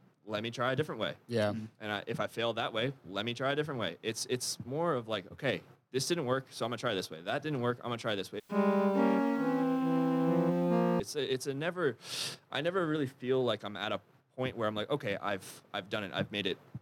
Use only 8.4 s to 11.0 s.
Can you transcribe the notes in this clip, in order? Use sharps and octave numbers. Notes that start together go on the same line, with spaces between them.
G3 G#3
A#3 C#4
E3 C4
E3
F3
A#3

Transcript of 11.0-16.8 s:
It's a, it's a never, I never really feel like I'm at a point where I'm like, okay, I've I've done it, I've made it,